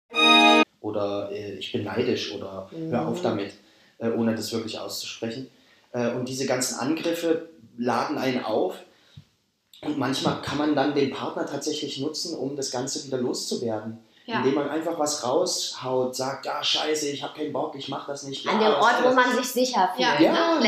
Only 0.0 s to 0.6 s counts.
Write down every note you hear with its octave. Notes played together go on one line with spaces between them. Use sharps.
A#3 D#4 G#4 D#6